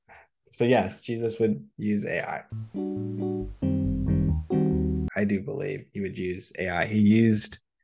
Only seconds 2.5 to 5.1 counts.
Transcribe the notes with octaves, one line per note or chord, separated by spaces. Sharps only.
A2
G3 D4 F#4
A2
G3 D4 F#4
G1
F#2 D#3 G3 C4
G1
F#2 D#3 G3 C4
D#2
D#3 G3 C4 F#4
D#2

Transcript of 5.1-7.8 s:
I do believe he would use AI. He used